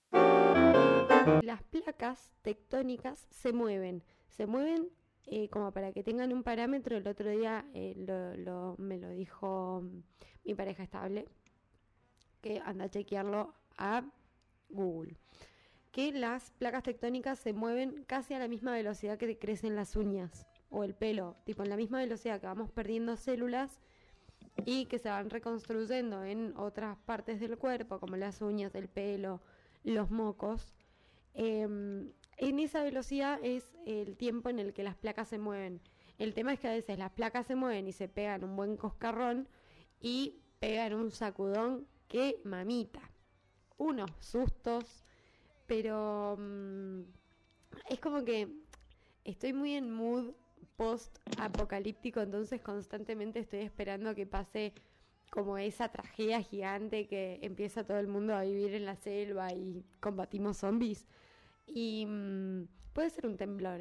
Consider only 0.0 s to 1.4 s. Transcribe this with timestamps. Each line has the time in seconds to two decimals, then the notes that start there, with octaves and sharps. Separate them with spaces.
0.14 F3 A#3 C#4 D4 F#4 G4
0.54 F2 E4
0.74 F2 C#3 A#3 C5
1.09 B3 C4 D4 A4 A#4 C5
1.25 E2 D#3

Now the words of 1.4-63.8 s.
las placas tectónicas se mueven, se mueven eh, como para que tengan un parámetro. El otro día eh, lo, me lo dijo mm, mi pareja estable, que anda a chequearlo a Google. Que las placas tectónicas se mueven casi a la misma velocidad que crecen las uñas o el pelo, tipo en la misma velocidad que vamos perdiendo células, y que se van reconstruyendo en otras partes del cuerpo, como las uñas, el pelo, los mocos. Em, en esa velocidad es el tiempo en el que las placas se mueven. El tema es que a veces las placas se mueven y se pegan un buen coscarrón y pegan un sacudón que mamita. Unos sustos, pero mm, es como que estoy muy en mood post apocalíptico, entonces constantemente estoy esperando que pase como esa tragedia gigante que empieza todo el mundo a vivir en la selva y combatimos zombies. Y mm, puede ser un temblor,